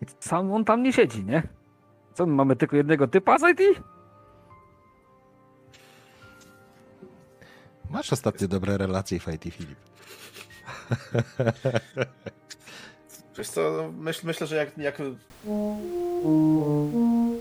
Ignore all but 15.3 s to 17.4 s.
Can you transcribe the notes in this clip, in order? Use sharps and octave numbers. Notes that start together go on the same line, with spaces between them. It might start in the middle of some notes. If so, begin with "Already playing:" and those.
G#3
F4
D#3
D3
A#3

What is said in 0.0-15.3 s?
sam on tam nie siedzi, nie? Co, my mamy tylko jednego typa z IT? Masz ostatnio dobre relacje w IT, Filip. Wiesz co, myśl, myślę, że jak, jak,